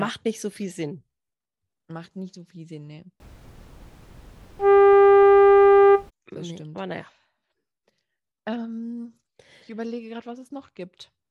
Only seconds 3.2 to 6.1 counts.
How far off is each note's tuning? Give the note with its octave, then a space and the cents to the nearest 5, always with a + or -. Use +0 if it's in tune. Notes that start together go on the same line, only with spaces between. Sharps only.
G4 +30